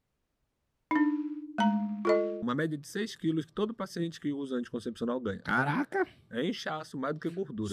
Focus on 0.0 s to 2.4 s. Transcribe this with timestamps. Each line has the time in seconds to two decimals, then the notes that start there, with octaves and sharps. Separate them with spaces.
0.91 D4 D#4
1.58 G#3 A3 A#5
2.05 F4 A4 D#5